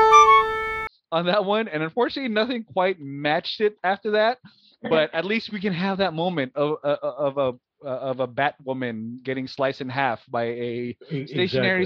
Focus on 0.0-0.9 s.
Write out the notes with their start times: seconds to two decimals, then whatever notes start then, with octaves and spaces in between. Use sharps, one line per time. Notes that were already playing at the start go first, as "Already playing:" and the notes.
Already playing: A4
0.11 D6
0.26 C#6